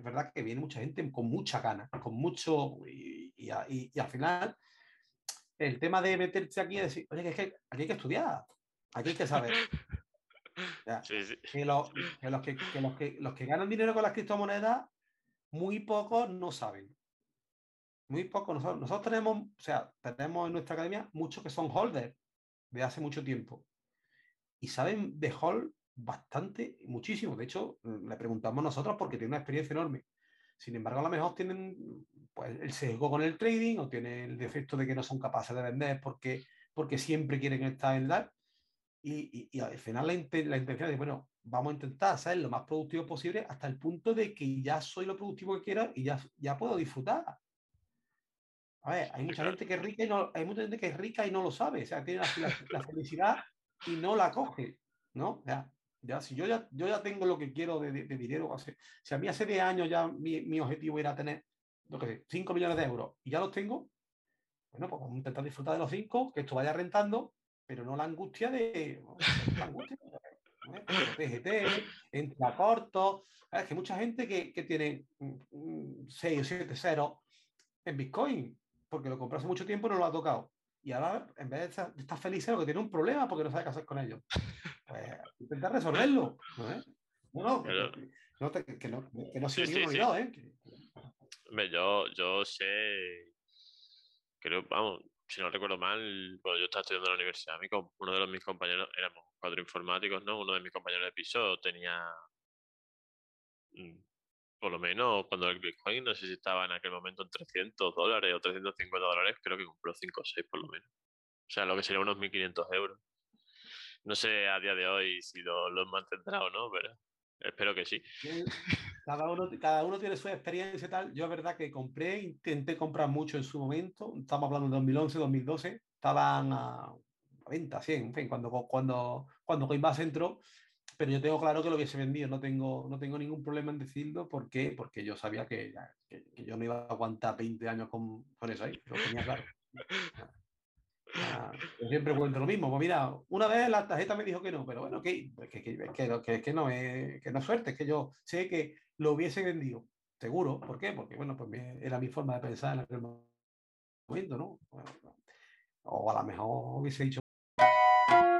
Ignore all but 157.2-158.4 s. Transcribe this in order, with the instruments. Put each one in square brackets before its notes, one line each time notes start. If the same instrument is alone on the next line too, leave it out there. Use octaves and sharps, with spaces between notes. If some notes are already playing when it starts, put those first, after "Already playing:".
[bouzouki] D#5 F#5 [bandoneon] B5
[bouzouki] C#4 F4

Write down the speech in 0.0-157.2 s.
verdad que viene mucha gente con mucha gana, con mucho, y, y, y, al final el tema de meterse aquí y decir, oye, que, es que aquí hay que estudiar, aquí hay que saber. Que, los, que, los que, los que, los que ganan dinero con las criptomonedas, muy pocos no saben. Muy pocos. Nosotros, nosotros tenemos, o sea, tenemos en nuestra academia muchos que son holders de hace mucho tiempo y saben de Hall bastante, muchísimo. De hecho, le preguntamos nosotros porque tiene una experiencia enorme. Sin embargo, a lo mejor tienen pues, el sesgo con el trading o tienen el defecto de que no son capaces de vender porque, porque siempre quieren estar en DAR. Y, y, al final la, la, intención es, bueno, vamos a intentar ser lo más productivo posible hasta el punto de que ya soy lo productivo que quiera y ya, ya puedo disfrutar. A ver, hay mucha gente que es rica y no, hay mucha gente que es rica y no lo sabe. O sea, tiene la, la felicidad y no la coge, ¿no? Ya, ya si yo ya, yo ya tengo lo que quiero de, de, dinero, si a mí hace 10 años ya mi, mi, objetivo era tener, sé, 5 millones de euros y ya los tengo, bueno, pues vamos a intentar disfrutar de los 5, que esto vaya rentando, pero no la angustia de... La angustia, ¿eh? TGT, entra corto. Es que mucha gente que, que tiene 6 o 7 ceros en Bitcoin, porque lo compró hace mucho tiempo y no lo ha tocado y ahora, en vez de estar, feliz, lo que tiene un problema porque no sabe qué hacer con ellos. Pues intentar resolverlo. ¿no? No, no, que, no, que no sí, sí, ¿eh? yo, yo sé, creo, vamos, si no recuerdo mal, cuando yo estaba estudiando en la universidad, uno de los, mis compañeros, éramos cuatro informáticos, ¿no? Uno de mis compañeros de piso tenía mm, por lo menos cuando el Bitcoin, no sé si estaba en aquel momento en 300 dólares o 350 dólares, creo que compró 5 o 6 por lo menos. O sea, lo que sería unos 1.500 euros. No sé a día de hoy si lo, lo mantendrá o no, pero espero que sí. Cada uno, cada uno tiene su experiencia y tal. Yo es verdad que compré, intenté comprar mucho en su momento. Estamos hablando de 2011, 2012. Estaban a, venta, 100, en fin, cuando, cuando, cuando Coinbase entró, pero yo tengo claro que lo hubiese vendido, no tengo, no tengo ningún problema en decirlo, ¿por qué? Porque yo sabía que, que, yo no iba a aguantar 20 años con, con eso ahí, lo tenía claro. Yo siempre cuento lo mismo, pues mira, una vez la tarjeta me dijo que no, pero bueno, que, que, que, que, no, es, que no suerte, es que yo sé que lo hubiese vendido, seguro, ¿por qué? Porque bueno, pues era mi forma de pensar en aquel momento, ¿no? O a lo mejor hubiese dicho,